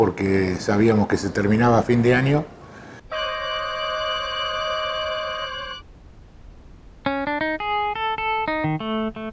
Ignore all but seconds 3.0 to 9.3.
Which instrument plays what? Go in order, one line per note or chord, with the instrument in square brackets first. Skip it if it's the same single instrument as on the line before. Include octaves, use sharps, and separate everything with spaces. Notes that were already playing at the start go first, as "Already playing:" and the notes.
[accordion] C5 C#5 [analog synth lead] D#5 [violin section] D6 F#6
[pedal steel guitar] C#4
D4
D#4
G#4
A4
A4
D#4
D#3
A3
A3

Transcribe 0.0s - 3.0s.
porque sabíamos que se terminaba a fin de año,